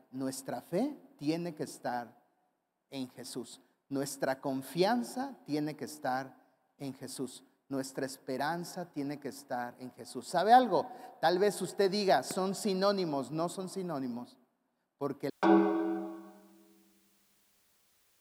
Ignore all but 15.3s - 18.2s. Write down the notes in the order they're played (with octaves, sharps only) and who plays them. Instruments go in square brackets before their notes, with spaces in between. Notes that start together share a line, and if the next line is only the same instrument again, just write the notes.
[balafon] G3 E4 G#4 [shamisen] G#3 D#4 F#4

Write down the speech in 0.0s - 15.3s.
Nuestra fe tiene que estar en Jesús. Nuestra confianza tiene que estar en Jesús. Nuestra esperanza tiene que estar en Jesús. ¿Sabe algo? Tal vez usted diga, son sinónimos, no son sinónimos, porque